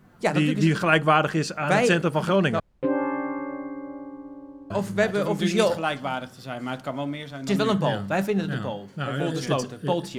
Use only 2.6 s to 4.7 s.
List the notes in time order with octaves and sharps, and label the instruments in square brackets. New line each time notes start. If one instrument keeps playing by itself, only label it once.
[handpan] C#4 D4 G4 C5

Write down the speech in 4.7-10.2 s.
Nou, of we hebben officieel... niet gelijkwaardig te zijn, maar het kan wel meer zijn Het is wel een. Ja. Wij vinden het een Ja. pool. Nou, een pool het- besloten. het- Pooltje.